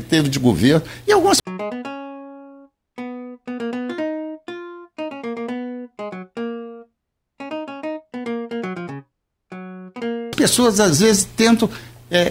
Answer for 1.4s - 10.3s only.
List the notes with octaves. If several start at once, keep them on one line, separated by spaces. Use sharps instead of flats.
F#3
G#3
B3
C#4
B3
B3
A#3
B3
F4
D#4
F4
D#4
C#4
A#3
A#3
B3
G#3
F#3
A#3
C#4
D#4
C#4
D#4
B3
A#3
A#3
F#3
F3
C#3
F#3
B3
A#3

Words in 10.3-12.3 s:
pessoas, às vezes, tentam é,